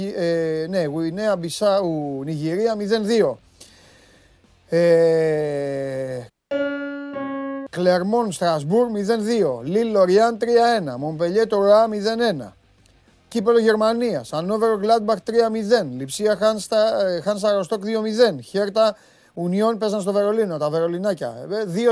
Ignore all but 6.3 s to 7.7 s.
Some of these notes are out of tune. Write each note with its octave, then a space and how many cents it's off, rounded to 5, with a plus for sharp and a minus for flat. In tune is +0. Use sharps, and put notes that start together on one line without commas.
C#4 +35
C#4 -25